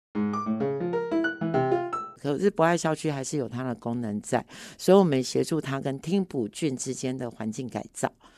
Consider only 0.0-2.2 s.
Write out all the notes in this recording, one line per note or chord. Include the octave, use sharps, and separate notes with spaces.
G#2
D6
A2
C#3
F3
A#4
E4
F#6
E3
C3
F4
E6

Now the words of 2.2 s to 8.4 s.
可是博爱校区还是有它的功能在，所以我们协助他跟听补郡之间的环境改造。